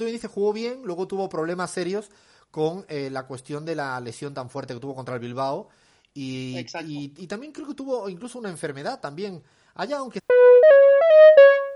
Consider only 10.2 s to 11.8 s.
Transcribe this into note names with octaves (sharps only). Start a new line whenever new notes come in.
B4
D#5
C#5
E5
D#5
C#5